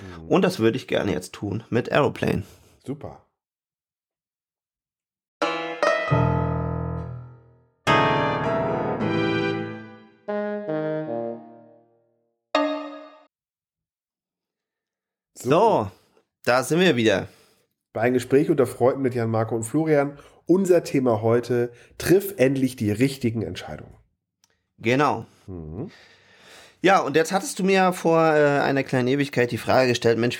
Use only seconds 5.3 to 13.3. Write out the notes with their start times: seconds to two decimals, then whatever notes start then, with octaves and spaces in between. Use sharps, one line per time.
5.42 E3 E4 F4
5.83 D#5 E5
6.08 E1 D#6
7.87 D#1 F2 C#3 A3 D#4 G#4 D5 G6
8.42 F1 F3 G#3 B3 A#4 E5
9.00 A2 E3 G4 B4 G5
10.28 G#3
10.68 D#3
11.07 A#2
12.55 D4 C#5 D#5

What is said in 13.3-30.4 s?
So. so, da sind wir wieder. Bei einem Gespräch unter Freunden mit Jan Marco und Florian. Unser Thema heute, triff endlich die richtigen Entscheidungen. Genau. Mhm. Ja, und jetzt hattest du mir vor äh, einer kleinen Ewigkeit die Frage gestellt, Mensch,